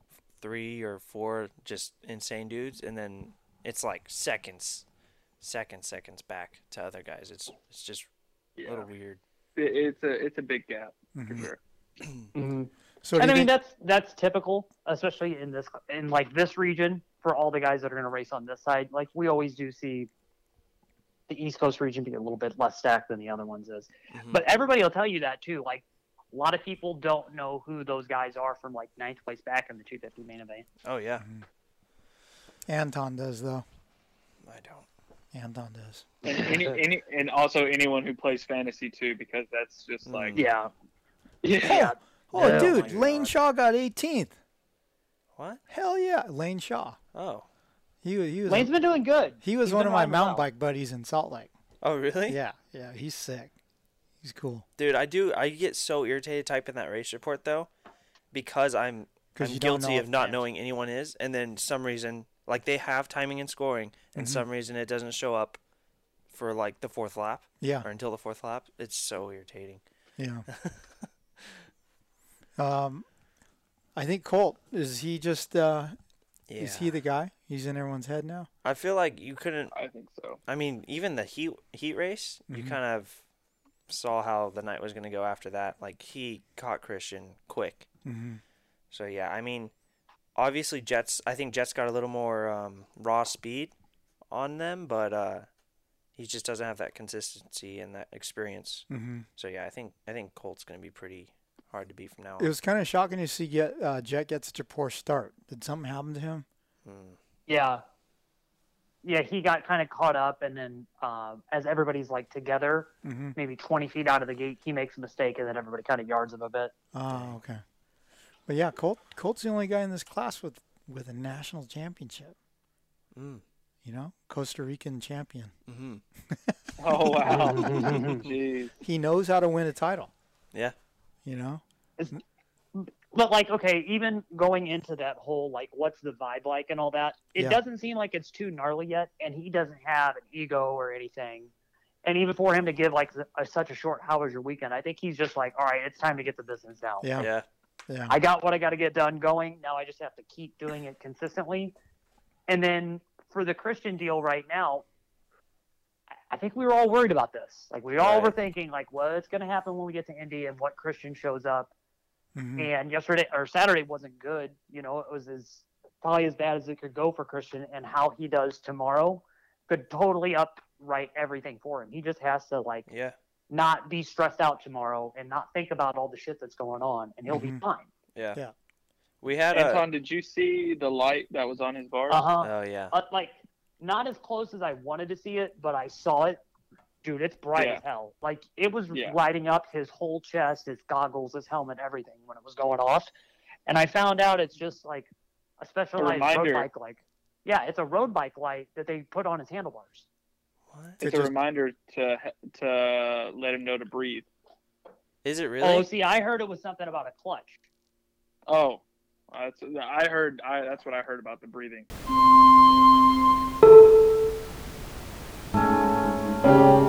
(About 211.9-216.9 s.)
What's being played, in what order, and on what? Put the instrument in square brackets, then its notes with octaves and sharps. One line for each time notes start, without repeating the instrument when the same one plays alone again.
[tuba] C4 [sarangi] C6
[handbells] A4
[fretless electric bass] G#2 [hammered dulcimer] A3 C#4
[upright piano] C#3 G4 [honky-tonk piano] C#5 D5 G5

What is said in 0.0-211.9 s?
three or four just insane dudes, and then it's like seconds, seconds, seconds back to other guys. It's it's just a little weird. It- it's a it's a big gap for Mhm. sure So and I mean think- that's that's typical, especially in this in like this region for all the guys that are going to race on this side. Like we always do see the East Coast region be a little bit less stacked than the other ones is. Mhm. But everybody will tell you that too. Like a lot of people don't know who those guys are from like ninth place back in the 250 main event. Oh yeah, Anton does though. I don't. Anton does. and any, any and also anyone who plays fantasy too because that's just Mm. like Yeah, yeah Oh, Yeah. dude, Oh Lane God. Shaw got 18th. What? Hell yeah, Lane Shaw. Oh. He was he was Lane's been doing good. he was He's one of my mountain well. bike buddies in Salt Lake. Oh really? Yeah, yeah, he's sick. He's cool. Dude, I do. I get so irritated typing that race report though, because I'm 'Cause I'm guilty of not if- knowing anyone is, and then some reason like they have timing and scoring, and Mhm. some reason it doesn't show up for like the fourth lap Yeah, or until the fourth lap. It's so irritating. yeah. um, I think Colt is he just uh, Yeah. is he the guy? He's in everyone's head now. I feel like you couldn't. I think so I mean, even the heat heat race, you Mhm. kind of saw how the night was going to go after that. Like he caught Christian quick. hmm So yeah, I mean, obviously Jett's. I think Jett's got a little more um, raw speed on them, but uh, he just doesn't have that consistency and that experience. hmm So yeah, I think I think Colt's gonna be pretty hard to beat from now on. It was kind of shocking to see get uh, Jett get such a poor start. Did something happen to him? Hmm. Yeah. Yeah, he got kind of caught up, and then um, as everybody's like together, Mm-hmm. maybe 20 feet out of the gate, he makes a mistake, and then everybody kind of yards him a bit. Oh, okay. But yeah, Colt Colt's the only guy in this class with with a national championship. Mm. You know, Costa Rican champion. Mm-hmm. oh wow jeez He knows how to win a title. Yeah. You know. But like, okay, even going into that whole like, what's the vibe like and all that, it Yeah. doesn't seem like it's too gnarly yet, and he doesn't have an ego or anything. And even for him to give like a, such a short, how was your weekend? I think he's just like, all right, it's time to get the business down. Yeah. Yeah. Yeah. I got what I got to get done going. Now I just have to keep doing it consistently. And then for the Christian deal right now, I- think we were all worried about this. Like we all Right. were thinking, like, what's going to happen when we get to Indy and what Christian shows up. Mhm. And yesterday or Saturday wasn't good. You know, it was as probably as bad as it could go for Christian. And how he does tomorrow could totally up write everything for him. He just has to like Yeah. Not be stressed out tomorrow and not think about all the shit that's going on, and he'll be Mhm. fine. Yeah. Yeah. We had a. Anton, did you see the light that was on his bar? Uh huh. Oh yeah. Uh, like not as close as I wanted to see it, but I saw it. Dude, it's bright Yeah. as hell. Like it was Yeah. lighting up his whole chest, his goggles, his helmet, everything when it was going off. And I found out it's just like a specialized road bike like yeah, it's a road bike light that they put on his handlebars. What? It's To a just- reminder to to let him know to breathe. Is it really? Oh, see, I heard it was something about a clutch. Oh, that's I heard. I that's what I heard about the breathing.